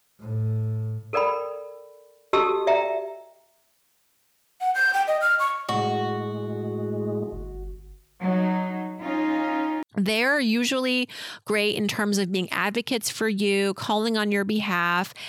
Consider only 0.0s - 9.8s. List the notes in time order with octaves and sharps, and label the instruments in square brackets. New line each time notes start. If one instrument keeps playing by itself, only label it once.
[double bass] A2
[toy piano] A4 A#4 D5 G5 B5
F#4 G4 A4 D#5 A5 E6
D5 E5 G5 A#5
[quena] F#5
G6
G5
D#5
F6
C#6
[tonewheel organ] A2 G#3 [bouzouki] F#4
[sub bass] G1
[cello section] F#3 D#4
C#4 D#4 F4